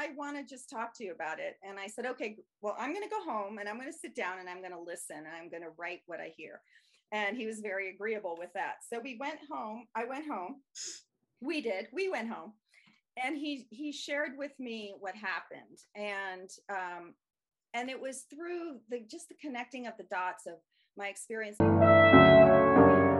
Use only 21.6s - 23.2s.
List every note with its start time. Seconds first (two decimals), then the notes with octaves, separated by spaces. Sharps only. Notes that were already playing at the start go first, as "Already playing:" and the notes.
Already playing: G1 G2 E3 A3
21.80 E5
22.12 D2 C#3 F#3 A3
22.44 C#5
22.76 F#2 C#3 G3 D4 C#5